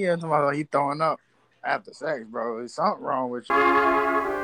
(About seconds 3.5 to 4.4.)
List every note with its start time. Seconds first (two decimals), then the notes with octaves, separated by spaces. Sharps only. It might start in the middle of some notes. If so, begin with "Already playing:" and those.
Already playing: C#4 F4 G#4
3.82 E5
4.22 D4 G4 C5